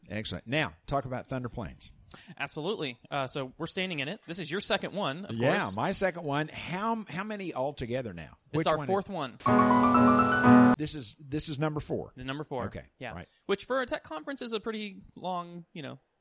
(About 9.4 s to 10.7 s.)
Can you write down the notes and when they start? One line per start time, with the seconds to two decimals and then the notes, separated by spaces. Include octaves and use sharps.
9.46 B2 G#3 B3 C#6
9.59 C#6
9.70 B5
9.83 D6
9.94 B2 G#3 B3 E6
10.08 D6
10.19 E6
10.32 F#6
10.44 B2 G#3 B3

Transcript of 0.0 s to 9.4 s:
Excellent. Now, talk about Thunder Plains. Absolutely. Uh, so we're standing in it. This is your second one, of Yeah, course. my second one. How how many altogether now? This is Which our fourth one.